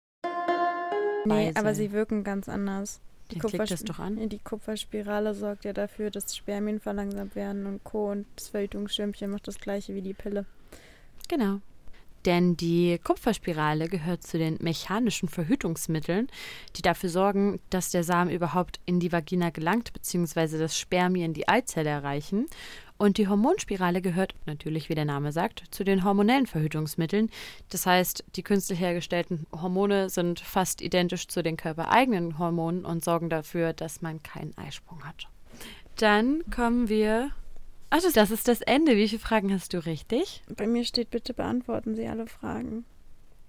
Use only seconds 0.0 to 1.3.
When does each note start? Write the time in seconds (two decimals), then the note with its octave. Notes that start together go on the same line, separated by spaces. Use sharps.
0.24 F4
0.48 F4
0.92 G#4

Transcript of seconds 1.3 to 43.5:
Nee, aber sie wirken ganz anders. Die, Kupfersp- doch an. Die Kupferspirale sorgt ja dafür, dass Spermien verlangsamt werden und Co. Und das Verhütungsschirmchen macht das gleiche wie die Pille. Genau. Denn die Kupferspirale gehört zu den mechanischen Verhütungsmitteln, die dafür sorgen, dass der Samen überhaupt in die Vagina gelangt, beziehungsweise das Spermien die Eizelle erreichen. Und die Hormonspirale gehört natürlich, wie der Name sagt, zu den hormonellen Verhütungsmitteln. Das heißt, die künstlich hergestellten Hormone sind fast identisch zu den körpereigenen Hormonen und sorgen dafür, dass man keinen Eisprung hat. Dann kommen wir Das, das ist das Ende. Wie viele Fragen hast du richtig? Bei mir steht, bitte beantworten Sie alle Fragen.